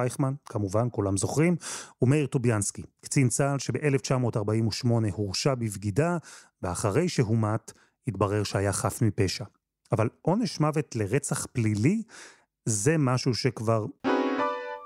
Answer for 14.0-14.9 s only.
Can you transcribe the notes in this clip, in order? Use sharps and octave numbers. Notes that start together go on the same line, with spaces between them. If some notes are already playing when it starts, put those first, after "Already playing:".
C4 C#4 D#4 F#4 G#4 B4
B4 D5 A5 B5 D6